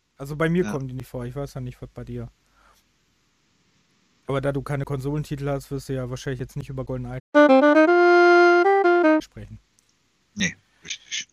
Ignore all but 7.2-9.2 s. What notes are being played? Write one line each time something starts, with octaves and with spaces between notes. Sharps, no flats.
D4
C4
D4
D#4
F4
G4
F4
D#4